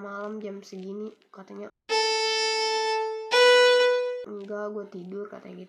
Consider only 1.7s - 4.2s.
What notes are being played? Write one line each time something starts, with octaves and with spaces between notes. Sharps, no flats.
A4
B4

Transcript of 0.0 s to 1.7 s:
malam jam segini katanya